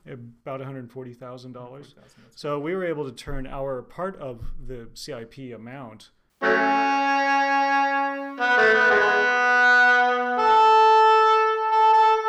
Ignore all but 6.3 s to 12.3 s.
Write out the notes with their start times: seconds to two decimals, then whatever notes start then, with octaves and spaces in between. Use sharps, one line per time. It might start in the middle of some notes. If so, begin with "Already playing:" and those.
6.43 F#3 A3 C#4
8.40 B3
8.57 A3
8.74 B3
8.90 G#3 B3
10.39 A4
11.71 A4
11.93 A4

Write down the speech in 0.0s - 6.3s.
About one hundred forty thousand dollars. So we were able to turn our part of the CIP amount